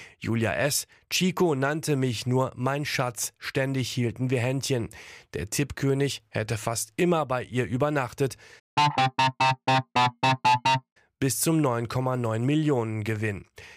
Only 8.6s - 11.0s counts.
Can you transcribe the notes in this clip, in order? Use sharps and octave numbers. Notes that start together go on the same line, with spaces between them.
D3
C3
C3
C3
C3
B2
C3
B2
C3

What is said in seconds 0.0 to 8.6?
Julia S. Chico nannte mich nur mein Schatz, ständig hielten wir Händchen. Der Tippkönig hätte fast immer bei ihr übernachtet,